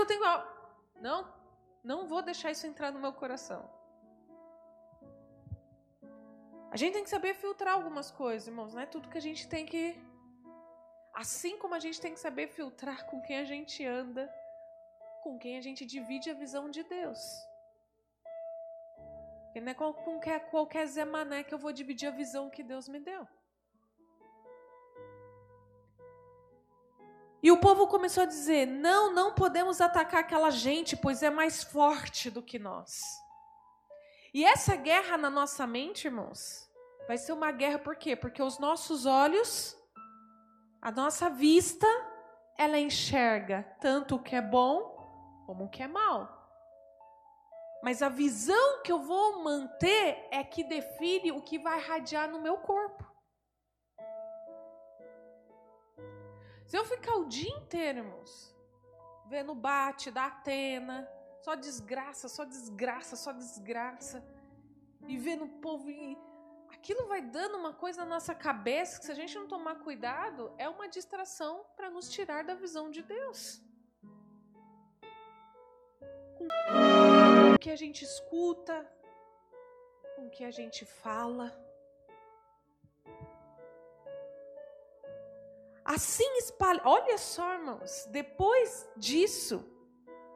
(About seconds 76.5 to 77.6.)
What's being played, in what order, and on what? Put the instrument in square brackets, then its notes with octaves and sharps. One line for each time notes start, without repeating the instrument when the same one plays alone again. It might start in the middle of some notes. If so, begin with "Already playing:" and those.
Already playing: [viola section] E5
G3 A#3 C#4 D#5